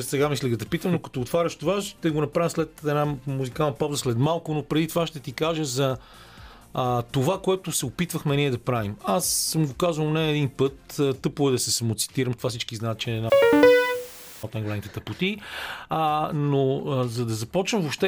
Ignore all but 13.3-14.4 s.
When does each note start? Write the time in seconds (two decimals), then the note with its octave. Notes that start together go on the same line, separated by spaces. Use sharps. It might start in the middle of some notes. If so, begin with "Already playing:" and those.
13.32 C#5
13.42 A#4
13.53 D4
13.63 B4